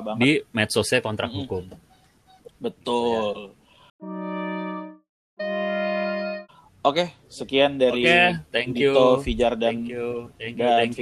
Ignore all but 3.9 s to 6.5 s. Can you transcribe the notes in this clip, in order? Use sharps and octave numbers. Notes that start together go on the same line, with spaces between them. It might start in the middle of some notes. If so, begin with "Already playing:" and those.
F#3 D#4 D5
G3 F4 D#5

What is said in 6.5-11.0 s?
oke sekian dari Oke, thank you. Dito, Fijar dan Thank you, thank you, dan thank you.